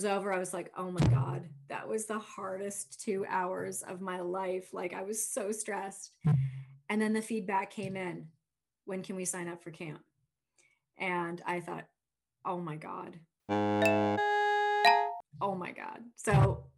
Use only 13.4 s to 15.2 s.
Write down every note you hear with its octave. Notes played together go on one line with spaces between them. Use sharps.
G#2
E5 E7
G#4
F5 A5 A#5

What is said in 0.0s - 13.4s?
over i was like oh my god that was the hardest two hours of my life. Like i was so stressed. And then the feedback came in when can we sign up for camp? And i thought oh my god